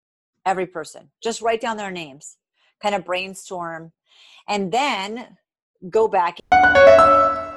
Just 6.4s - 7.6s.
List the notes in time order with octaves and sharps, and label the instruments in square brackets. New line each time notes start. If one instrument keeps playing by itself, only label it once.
[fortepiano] F#5
F#6
C#5
E5
E6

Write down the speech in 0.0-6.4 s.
Every person. Just write down their names kind of brainstorm and then go back.